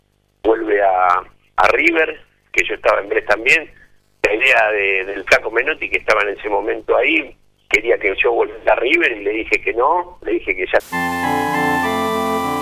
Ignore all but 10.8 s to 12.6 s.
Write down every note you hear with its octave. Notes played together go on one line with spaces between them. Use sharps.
F2 A5 C6
A5
D3 G#5 B5
F2 A5 C6
A3 B5 D6
F2
D3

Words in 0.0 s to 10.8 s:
vuelve a, River, que yo estaba en Brest también, la idea de, del flaco Menotti que estaba en ese momento ahí, quería que yo volviera a River y le dije que no, le dije que ya